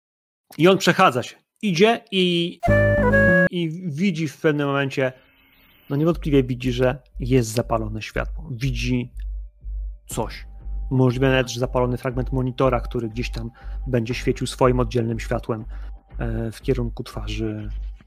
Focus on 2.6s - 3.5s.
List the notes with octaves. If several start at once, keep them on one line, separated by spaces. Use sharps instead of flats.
F5
G#1 G#2 D5
G#1 G#2
B4
C#5
F3